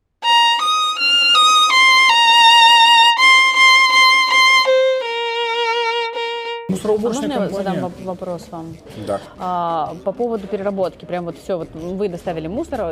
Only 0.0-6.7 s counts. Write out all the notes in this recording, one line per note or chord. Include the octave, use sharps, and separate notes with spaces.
A#5
D#6
F6
D#6
C6
A#5
C6
C6
C6
C6
C5
A#4
A#4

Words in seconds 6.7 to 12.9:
А мусороуборочная можно я задам вопрос вам? Да. А, по поводу переработки, прям вот все, вот вы доставили мусор,